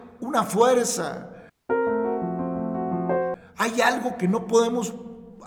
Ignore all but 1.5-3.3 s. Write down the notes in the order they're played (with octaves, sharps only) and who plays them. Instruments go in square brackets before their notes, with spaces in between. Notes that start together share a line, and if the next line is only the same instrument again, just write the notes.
[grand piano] C4 [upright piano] A#4
[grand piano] A3
F#4
F3
C4
A3
F#4
F3
[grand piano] F#4 [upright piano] C5